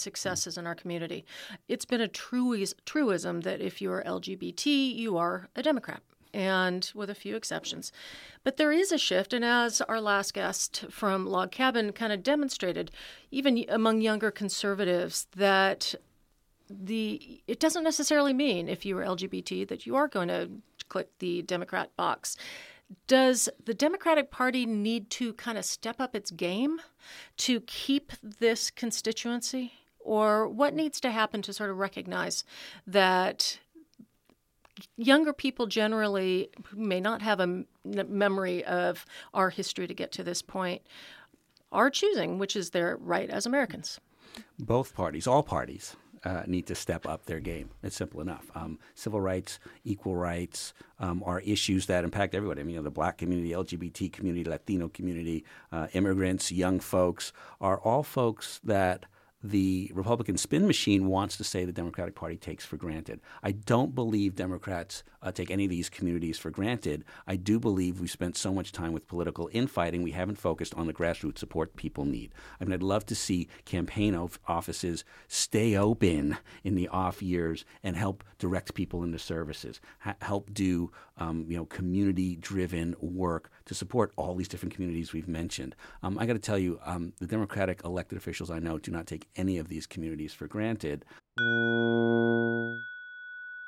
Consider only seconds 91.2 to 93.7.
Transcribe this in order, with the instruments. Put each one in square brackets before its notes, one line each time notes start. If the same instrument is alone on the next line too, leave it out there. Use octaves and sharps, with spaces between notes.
[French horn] A#2 [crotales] F#6